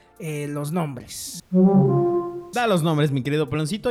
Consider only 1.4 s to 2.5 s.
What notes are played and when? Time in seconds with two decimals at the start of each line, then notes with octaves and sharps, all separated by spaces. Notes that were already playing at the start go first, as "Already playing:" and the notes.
1.52 F#3
1.63 G3
1.75 C#3
1.87 F4